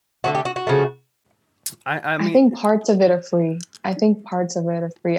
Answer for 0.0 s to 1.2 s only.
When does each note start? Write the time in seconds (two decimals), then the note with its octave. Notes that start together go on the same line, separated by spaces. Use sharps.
0.24 D3 F#3 A3 F#4
0.35 G4
0.45 F#4
0.56 F#4
0.67 C#3 F3 A3